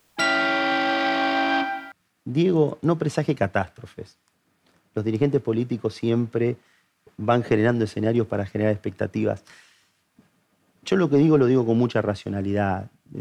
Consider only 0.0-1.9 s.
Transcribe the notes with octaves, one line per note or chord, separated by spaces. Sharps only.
C#4 E4 G5 F6 B6 F7